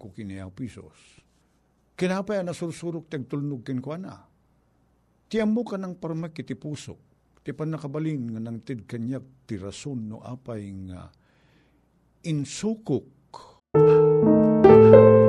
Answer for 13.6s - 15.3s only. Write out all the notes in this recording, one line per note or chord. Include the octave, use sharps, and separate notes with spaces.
D#3 A4
A3 D#4
G4
A2 A4
C5